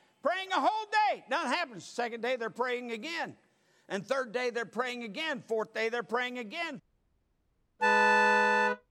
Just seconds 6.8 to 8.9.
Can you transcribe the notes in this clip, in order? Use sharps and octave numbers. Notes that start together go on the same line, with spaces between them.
G#3 B4 A5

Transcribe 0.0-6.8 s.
praying a whole day, nothing happens. Second day, they're praying again. And third day, they're praying again. Fourth day, they're praying again.